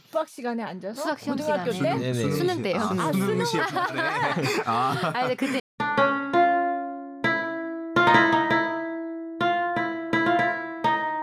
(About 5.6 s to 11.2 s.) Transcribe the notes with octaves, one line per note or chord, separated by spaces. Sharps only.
D4
C#4
F4
E4
F4
D#4
E4
D#4
E4
F4
E4
E4
F4
E4
D#4